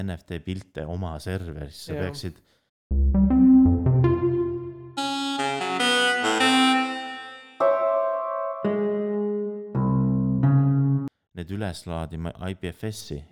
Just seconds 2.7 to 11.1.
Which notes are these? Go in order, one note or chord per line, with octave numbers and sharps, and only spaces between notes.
C#2
G3
C4
F2
C3
F4
C#4
C#3
F#3
B3
A2
C4
C5 C#5 E5 D6
G#3
C2
C#3